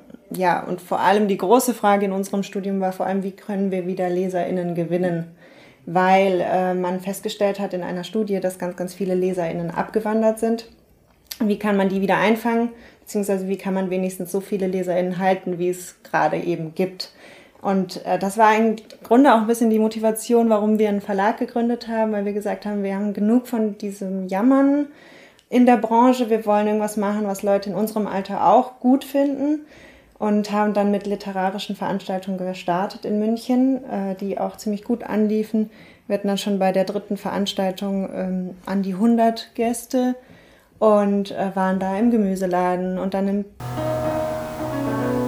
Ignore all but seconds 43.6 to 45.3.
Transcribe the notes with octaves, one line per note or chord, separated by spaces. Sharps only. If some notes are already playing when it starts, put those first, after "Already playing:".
Already playing: E1
D#2 D#4
D#2 D#4
D#3
B1 D#4
C#4
B2 A3
B3